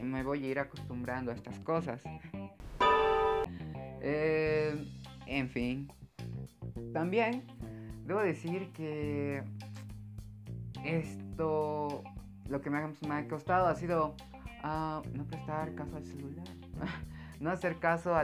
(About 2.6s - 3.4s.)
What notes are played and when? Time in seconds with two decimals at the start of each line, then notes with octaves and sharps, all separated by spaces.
2.80 G4 A4 D5 B5 D#6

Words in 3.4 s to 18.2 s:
Eh, en fin. También debo decir que esto, lo que me ha, costado ha sido ah, no prestar caso al celular, no hacer caso a